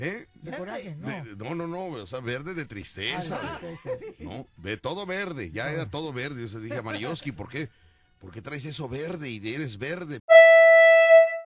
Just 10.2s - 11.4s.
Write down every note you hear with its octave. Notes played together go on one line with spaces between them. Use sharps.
E5